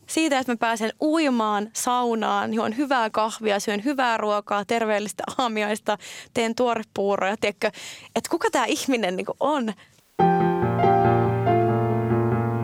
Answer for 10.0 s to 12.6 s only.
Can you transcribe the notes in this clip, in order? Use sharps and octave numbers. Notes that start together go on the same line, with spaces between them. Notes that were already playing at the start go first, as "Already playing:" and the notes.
F3 G4 G5
F3
A#2
F5
A#2 G4 G5
A#2
A#2
A3 F4 F5
A#2
A3
A#2
A#2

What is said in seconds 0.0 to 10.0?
Siitä, että mä pääsen uimaan, saunaan, juon hyvää kahvia, syön hyvää ruokaa, terveellistä aamiaista, teen tuorepuuroja. Tiedätkö, että kuka tämä ihminen niin on?